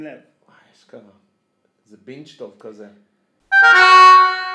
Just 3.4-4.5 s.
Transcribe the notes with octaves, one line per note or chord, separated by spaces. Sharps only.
G5
A#4
F#4